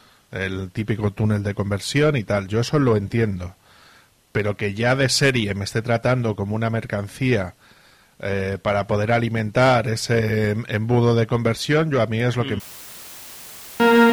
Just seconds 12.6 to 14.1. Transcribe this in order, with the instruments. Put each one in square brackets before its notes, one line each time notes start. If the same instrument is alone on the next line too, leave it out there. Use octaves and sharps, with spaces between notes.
[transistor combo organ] A#3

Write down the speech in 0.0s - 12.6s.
el típico túnel de conversión y tal. Yo eso lo entiendo. Pero que ya de serie me esté tratando como una mercancía eh, para poder alimentar ese embudo de conversión, yo a mí es lo que mm.